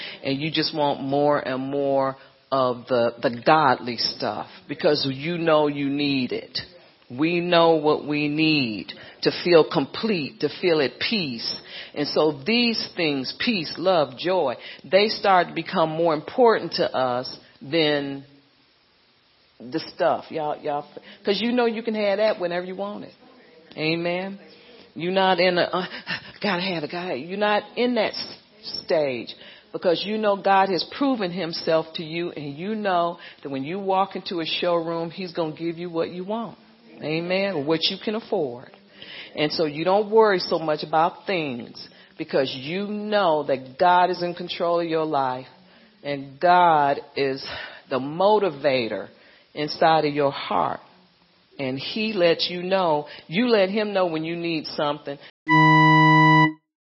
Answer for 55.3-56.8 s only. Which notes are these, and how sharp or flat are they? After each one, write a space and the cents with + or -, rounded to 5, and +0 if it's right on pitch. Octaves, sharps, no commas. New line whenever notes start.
D#3 +0 B5 +0